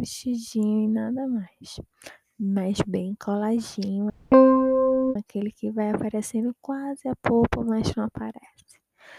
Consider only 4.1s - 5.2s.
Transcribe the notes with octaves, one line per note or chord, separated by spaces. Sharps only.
C4 C5